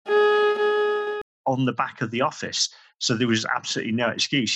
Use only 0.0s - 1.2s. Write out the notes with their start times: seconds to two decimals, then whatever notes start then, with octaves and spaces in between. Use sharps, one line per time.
0.08 G#4
0.59 G#4